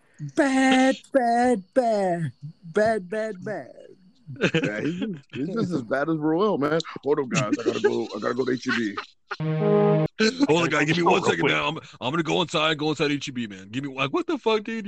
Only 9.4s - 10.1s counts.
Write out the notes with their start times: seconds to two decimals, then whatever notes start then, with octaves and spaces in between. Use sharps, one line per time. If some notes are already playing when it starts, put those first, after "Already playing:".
Already playing: D#3
9.61 G#3